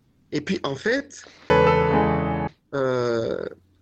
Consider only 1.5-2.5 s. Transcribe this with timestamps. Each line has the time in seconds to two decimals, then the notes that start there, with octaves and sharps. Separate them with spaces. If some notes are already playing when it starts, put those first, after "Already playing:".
Already playing: E2 C#3 E3 G#3 A4 B4 C#5
1.67 A4
1.90 E2 C#3 E3 G#3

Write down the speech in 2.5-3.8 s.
euh,